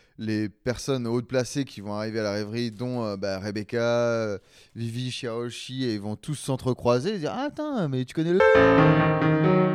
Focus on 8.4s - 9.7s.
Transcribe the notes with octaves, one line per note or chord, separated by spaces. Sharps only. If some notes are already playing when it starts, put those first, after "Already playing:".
Already playing: A4 C5
A1
D#3
D#3
D#3
F#3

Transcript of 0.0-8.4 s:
les personnes haut placées qui vont arriver à la rêverie, dont euh, bah, Rebecca, euh, Vivi, Shiraoshi, et ils vont tous s'entrecroiser et dire Ah, attends, mais tu connais le